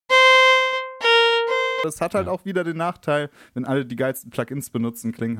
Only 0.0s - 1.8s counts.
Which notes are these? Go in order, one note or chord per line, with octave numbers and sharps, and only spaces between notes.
C5
A#4
C5